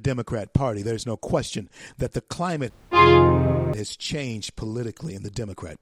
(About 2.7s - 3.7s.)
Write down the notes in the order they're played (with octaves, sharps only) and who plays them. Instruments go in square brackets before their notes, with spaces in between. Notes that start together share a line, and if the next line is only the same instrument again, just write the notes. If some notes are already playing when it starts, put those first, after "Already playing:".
[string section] F2 C3 D#3 F4 G#4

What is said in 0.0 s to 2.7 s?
Democrat Party, there's no question that the climate